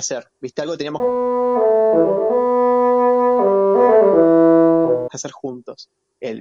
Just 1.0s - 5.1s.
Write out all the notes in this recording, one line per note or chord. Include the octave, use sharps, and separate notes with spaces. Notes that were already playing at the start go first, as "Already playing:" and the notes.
Already playing: B3
A3
E3
G3
A3
B3
G3
B3
A3
G3
E3
B2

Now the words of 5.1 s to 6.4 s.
que hacer juntos, él,